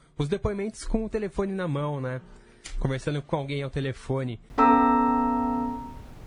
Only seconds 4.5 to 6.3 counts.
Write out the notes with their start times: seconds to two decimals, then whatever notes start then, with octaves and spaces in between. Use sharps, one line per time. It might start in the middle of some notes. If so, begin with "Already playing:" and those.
4.58 B3 C#4 A4 A#5 E6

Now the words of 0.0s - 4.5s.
os depoimentos com o telefone na mão, né? Conversando com alguém ao telefone.